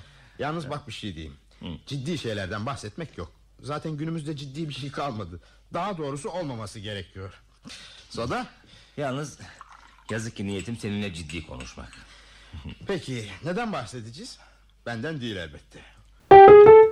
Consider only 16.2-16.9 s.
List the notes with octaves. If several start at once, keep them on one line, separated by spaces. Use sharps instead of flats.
G4
G#4
A4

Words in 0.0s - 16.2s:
Yalnız bak bir şey diyeyim. Ciddi şeylerden bahsetmek yok. Zaten günümüzde ciddi bir şey kalmadı. Daha doğrusu olmaması gerekiyor. Soda? Yalnız yazık ki niyetim seninle ciddi konuşmak. Peki neden bahsedeceğiz? Benden değil elbette.